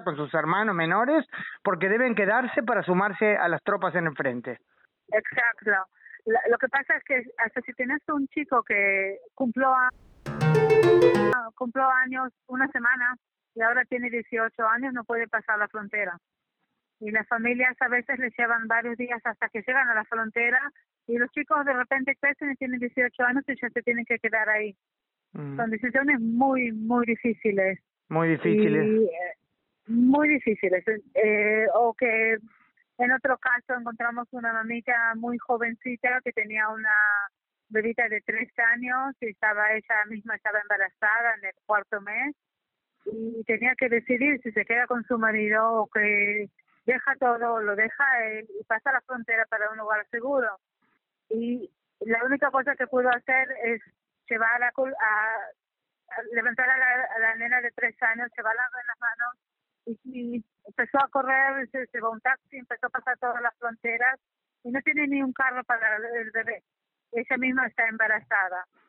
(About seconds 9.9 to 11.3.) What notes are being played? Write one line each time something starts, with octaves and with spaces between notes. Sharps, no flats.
D2
D#3
A4
A4
F4
B4
G#3